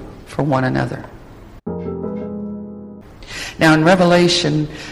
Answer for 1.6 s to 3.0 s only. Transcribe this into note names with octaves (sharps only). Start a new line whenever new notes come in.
F2 G#4 A#4
C3 G4 A4
G#3 A4 B4
G#3